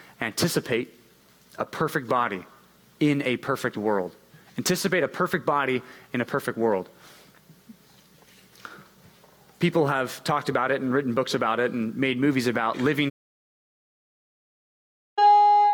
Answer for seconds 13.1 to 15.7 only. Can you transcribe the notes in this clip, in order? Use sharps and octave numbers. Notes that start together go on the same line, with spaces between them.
G#4